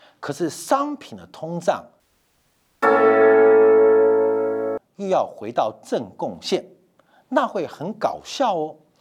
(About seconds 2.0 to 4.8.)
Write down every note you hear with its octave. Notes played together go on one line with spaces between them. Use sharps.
A2 A#3 C#4 A4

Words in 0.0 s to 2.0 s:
可是商品的通胀